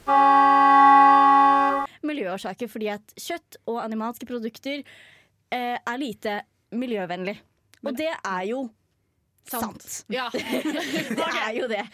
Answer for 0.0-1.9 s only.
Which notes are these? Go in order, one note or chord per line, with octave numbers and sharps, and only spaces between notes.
C#4 G4